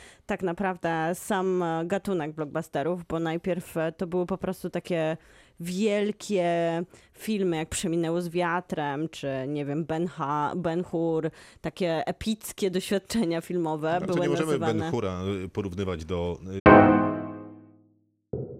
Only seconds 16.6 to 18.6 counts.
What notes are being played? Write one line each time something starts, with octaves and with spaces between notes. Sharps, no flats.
G#2 E3 B3 F#4 C5 G5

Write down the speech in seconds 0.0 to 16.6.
tak naprawdę sam gatunek blockbusterów, bo najpierw e, to były po prostu takie wielkie filmy, jak Przeminęło z wiatrem, czy nie wiem, Ben, ha, ben Hur, takie epickie doświadczenia filmowe Znaczy, były nie możemy nazywane. Ben Hura y, porównywać do